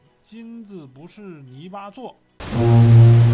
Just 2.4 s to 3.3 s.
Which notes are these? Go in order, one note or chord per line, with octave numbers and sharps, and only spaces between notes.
A#2
A#2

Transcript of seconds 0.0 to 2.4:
金子不是泥巴做。